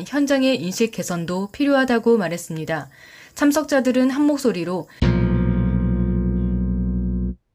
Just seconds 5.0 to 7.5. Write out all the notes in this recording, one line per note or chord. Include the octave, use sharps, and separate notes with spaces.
B1 A#2 F3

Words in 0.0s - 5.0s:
현장의 인식 개선도 필요하다고 말했습니다. 참석자들은 한 목소리로